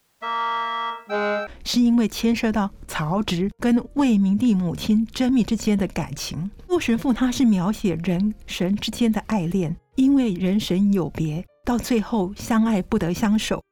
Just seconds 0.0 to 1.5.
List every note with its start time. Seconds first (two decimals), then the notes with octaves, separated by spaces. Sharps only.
0.22 A#3 E5
1.09 G#3 G5 E6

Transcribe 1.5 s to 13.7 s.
是因为牵涉到曹植跟魏明帝母亲甄宓之间的感情。《洛神赋》它是描写人神之间的爱恋，因为人神有别。到最后相爱不得相守。